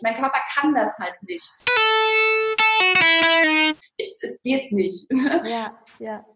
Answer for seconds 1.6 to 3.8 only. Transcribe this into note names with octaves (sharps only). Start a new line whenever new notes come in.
B4
A4
A4
F#4
F#4
E4
E4
D#4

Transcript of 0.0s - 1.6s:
Mein Körper kann das halt nicht.